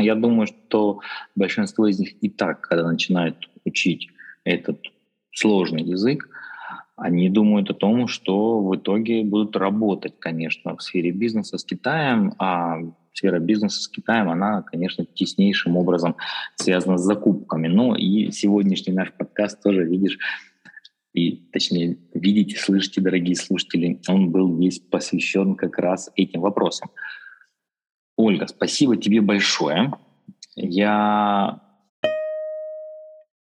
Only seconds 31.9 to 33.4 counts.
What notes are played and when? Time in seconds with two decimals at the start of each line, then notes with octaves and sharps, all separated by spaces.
32.04 D#5